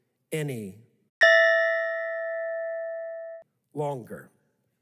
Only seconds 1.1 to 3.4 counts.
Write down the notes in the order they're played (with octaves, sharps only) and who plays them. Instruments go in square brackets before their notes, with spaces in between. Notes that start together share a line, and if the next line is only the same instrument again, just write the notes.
[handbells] E5 A6 A#6